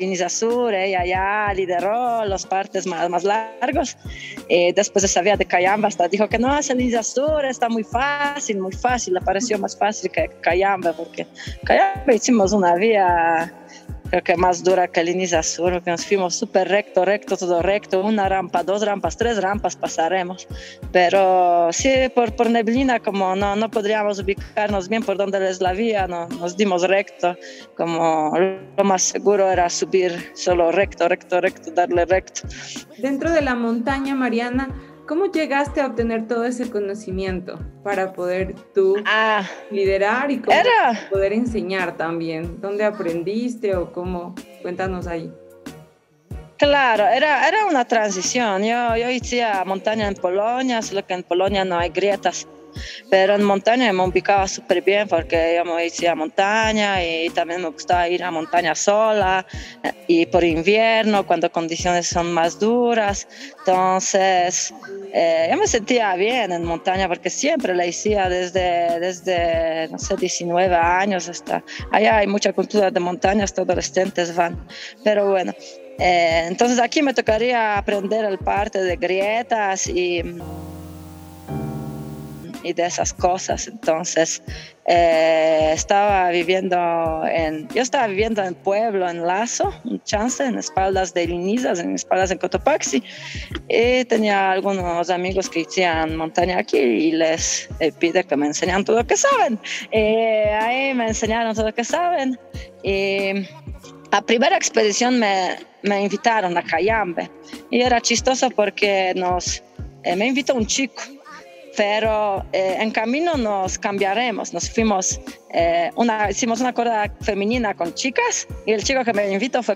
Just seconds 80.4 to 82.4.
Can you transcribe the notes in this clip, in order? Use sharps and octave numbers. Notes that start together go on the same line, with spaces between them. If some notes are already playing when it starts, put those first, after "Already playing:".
Already playing: F2 D#3 F5
D2 C3 D#3 G5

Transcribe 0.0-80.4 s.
Sur, ella ya lideró las partes más, más largos. Y después de esa vía de Cayamba, hasta dijo que no, esa Sur está muy fácil, muy fácil. Le pareció más fácil que Cayamba, porque Cayamba hicimos una vía creo que más dura que el Sur, porque nos fuimos súper recto, recto, todo recto, una rampa, dos rampas, tres rampas pasaremos, pero sí, por, por neblina, como no, no podríamos ubicarnos bien por dónde es la vía, no, nos dimos recto, como lo más seguro era subir solo recto, recto, recto, darle recto. Dentro de la montaña, Mariana, ¿Cómo llegaste a obtener todo ese conocimiento para poder tú ah, liderar y poder enseñar también? ¿Dónde aprendiste o cómo? Cuéntanos ahí. Claro, era, era una transición. Yo, yo hice montaña en Polonia, solo que en Polonia no hay grietas. Pero en montaña me ubicaba súper bien porque yo me iba a montaña y también me gustaba ir a montaña sola y por invierno cuando condiciones son más duras. Entonces, eh, yo me sentía bien en montaña porque siempre la hacía desde, desde, no sé, 19 años hasta... Allá hay mucha cultura de montaña, hasta adolescentes van. Pero bueno, eh, entonces aquí me tocaría aprender el parte de grietas y,